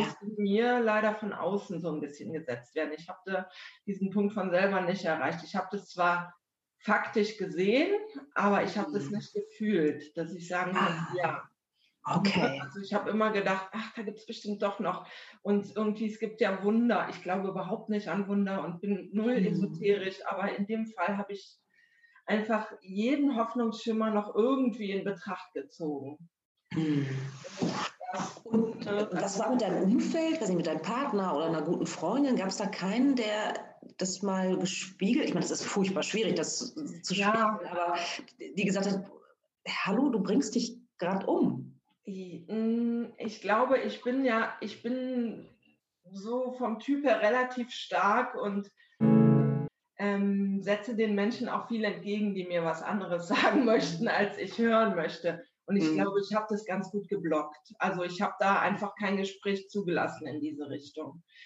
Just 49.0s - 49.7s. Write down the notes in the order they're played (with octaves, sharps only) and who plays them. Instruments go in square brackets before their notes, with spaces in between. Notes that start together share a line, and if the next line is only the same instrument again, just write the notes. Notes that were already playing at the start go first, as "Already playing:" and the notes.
Already playing: [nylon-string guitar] C#3 E3 A3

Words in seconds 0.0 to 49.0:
musste mir leider von außen so ein bisschen gesetzt werden. Ich habe diesen Punkt von selber nicht erreicht. Ich habe das zwar faktisch gesehen, aber ich habe das mhm. nicht gefühlt, dass ich sagen kann, ah. ja, Okay. Also ich habe immer gedacht, ach, da gibt es bestimmt doch noch. Und irgendwie, es gibt ja Wunder. Ich glaube überhaupt nicht an Wunder und bin null mhm. esoterisch, aber in dem Fall habe ich einfach jeden Hoffnungsschimmer noch irgendwie in Betracht gezogen. Mhm. Und äh, was war mit deinem Umfeld, weiß nicht, mit deinem Partner oder einer guten Freundin? Gab es da keinen, der das mal gespiegelt? Ich meine, das ist furchtbar schwierig, das zu spiegeln, ja. aber die gesagt hat, hallo, du bringst dich gerade um. Mm, ich glaube, ich bin ja, ich bin so vom Typ her relativ stark und